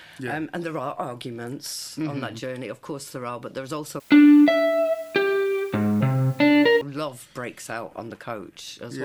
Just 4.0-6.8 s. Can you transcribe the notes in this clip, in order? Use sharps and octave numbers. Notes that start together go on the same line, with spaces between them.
D4
E5
G4
G#2
C3
D4
A#4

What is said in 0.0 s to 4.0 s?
Mm. Yeah. Mm-hmm. Um, and there are arguments on that journey, of course there are, but there's also